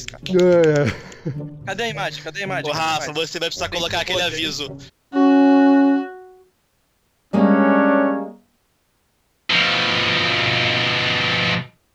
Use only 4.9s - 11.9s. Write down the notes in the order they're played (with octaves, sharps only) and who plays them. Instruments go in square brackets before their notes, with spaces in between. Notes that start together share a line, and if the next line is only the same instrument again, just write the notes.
[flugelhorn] C#4 [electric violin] F#4
[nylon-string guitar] G3 G#3 A#3 [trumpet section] C#4 D4 C#5
[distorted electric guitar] B2 F3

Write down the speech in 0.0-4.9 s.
cara. É, Cadê a imagem? Cadê a imagem? Ô, Rafa, você vai precisar Tem colocar que aquele poder. aviso.